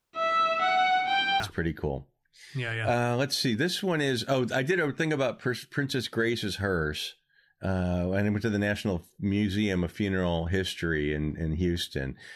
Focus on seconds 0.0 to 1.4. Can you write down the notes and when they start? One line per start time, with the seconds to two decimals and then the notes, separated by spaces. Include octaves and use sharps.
0.16 E5
0.61 F#5
1.07 G5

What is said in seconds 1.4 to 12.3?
it's pretty cool. Yeah, yeah. Uh, let's see. This one is. Oh, I did a thing about Princess Grace's hearse. Uh, and I went to the National Museum of Funeral History in, in Houston,